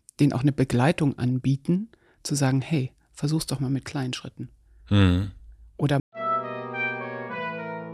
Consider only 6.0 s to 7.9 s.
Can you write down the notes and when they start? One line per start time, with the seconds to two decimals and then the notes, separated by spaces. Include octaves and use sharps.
6.14 B2 G3 A#3 E5
6.44 D#5
6.72 G5
7.01 C#5
7.29 A2 E3 A3 B4
7.58 A#4